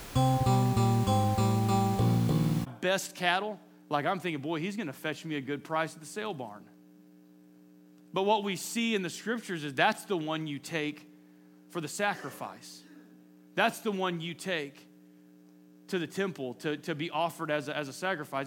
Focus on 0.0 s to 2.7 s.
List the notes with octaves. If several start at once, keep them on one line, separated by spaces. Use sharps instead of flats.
C3 C4
C3
B2 G3
A#2 G3
G#2 C4
A2 G3
G3
A#1 A#2
A#1 D#3